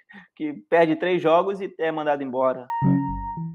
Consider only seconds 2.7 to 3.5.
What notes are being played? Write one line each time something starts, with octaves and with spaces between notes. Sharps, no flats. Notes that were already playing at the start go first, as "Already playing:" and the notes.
Already playing: A#5
C#3 F#3 C#4
G1
E3